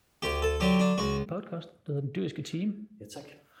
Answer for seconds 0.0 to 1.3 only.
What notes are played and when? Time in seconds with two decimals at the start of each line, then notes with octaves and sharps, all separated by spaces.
0.22 D2 G4
0.42 A4
0.60 D3 F#3 G4
0.80 D4
0.98 C#2 F#4